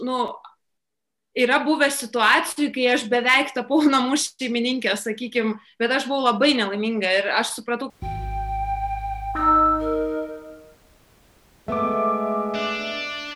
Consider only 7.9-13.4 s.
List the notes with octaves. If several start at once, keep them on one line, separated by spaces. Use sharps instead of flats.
G#1 G5
D#4 E6
A#4
G#3 A3 B3 E5 D6
D4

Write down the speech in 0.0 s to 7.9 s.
nu, yra buvę situacijų, kai aš beveik tapau namų šeimininkė, sakykime, bet aš buvau labai nelaiminga ir aš supratau,